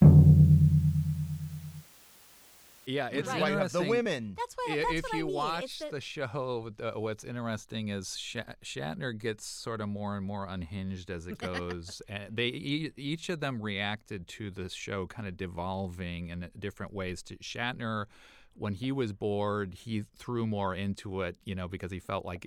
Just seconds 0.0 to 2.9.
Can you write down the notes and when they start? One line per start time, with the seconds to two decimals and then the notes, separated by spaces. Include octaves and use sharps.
0.02 F2 D3 D#3 F#3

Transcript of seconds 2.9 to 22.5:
Yeah, yeah, it's That's why the women. That's what. I- That's if what I you mean. watch It's the show, uh, what's interesting is Sha- Shatner gets sort of more and more unhinged as it goes. and they e- each of them reacted to the show kind of devolving in different ways. To Shatner, when he was bored, he threw more into it, you know, because he felt like